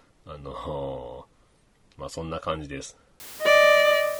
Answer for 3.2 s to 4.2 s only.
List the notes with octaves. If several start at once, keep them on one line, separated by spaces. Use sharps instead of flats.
D5 D#5